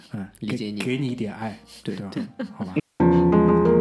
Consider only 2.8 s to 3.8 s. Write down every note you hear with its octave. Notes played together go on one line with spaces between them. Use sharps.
E2 C#3 F3
G#3
G#3
A#3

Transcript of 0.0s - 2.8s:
嗯理解你给给你一点爱，对对吧？好吧。